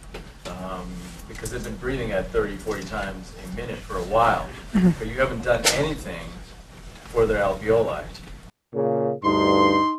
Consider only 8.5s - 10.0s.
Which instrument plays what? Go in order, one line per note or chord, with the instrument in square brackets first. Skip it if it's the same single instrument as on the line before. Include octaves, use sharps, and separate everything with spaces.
[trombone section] A#2 C#3
[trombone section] D2 G2 [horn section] D#4 C6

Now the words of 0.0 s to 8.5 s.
Um, because they've been breathing at 30, 40 times a minute for a while. Mhm. But you haven't done anything for their alveoli.